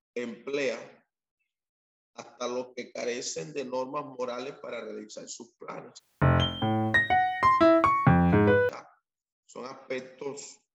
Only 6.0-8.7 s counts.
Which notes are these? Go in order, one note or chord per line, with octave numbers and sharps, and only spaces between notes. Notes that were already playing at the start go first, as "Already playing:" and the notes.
F1
G7
A2
A#6
F#5
C6
E4
C#6
F2
G#2
B4